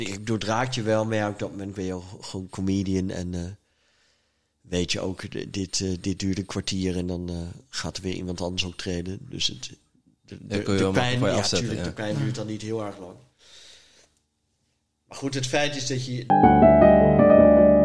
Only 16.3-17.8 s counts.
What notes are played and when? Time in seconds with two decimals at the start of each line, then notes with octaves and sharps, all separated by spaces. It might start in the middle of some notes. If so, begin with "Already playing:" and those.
Already playing: D3 G3 G5 G#5
16.43 D2 F#5
16.62 D2 E5
16.81 G3 D#5
17.01 D3
17.19 D2 D5
17.30 D#5
17.38 D2 D5
17.57 G3 D5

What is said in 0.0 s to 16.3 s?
ik doordraak je wel, maar ja, op dat moment ben je ook gewoon comedian en eh, weet je ook, dit, eh, dit duurt een kwartier en dan eh, gaat er weer iemand anders optreden. Dus het, de, de, kun je de wel pijn, makkelijk van je ja, afzetten, tuurlijk, ja. de pijn duurt dan niet heel erg lang. Maar goed, het feit is dat je,